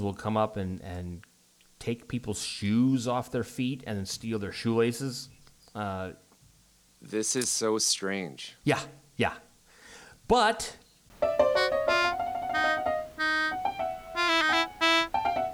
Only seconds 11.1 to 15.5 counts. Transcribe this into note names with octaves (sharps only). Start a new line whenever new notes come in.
D5 E5
C5 D5
F#4 C5 D5
C#5 D#5
F4 D5 E5
F5
F#5
F5
F#5
F5
F#5
F5
D#4 F#5
D#5 F5
F#5
D#5 F5
D#4
F#5
G5
E5 F#5
F4
E4
D#4
E4 F#5 G#5
E4
G5 A5
F5 G5
E5 F#5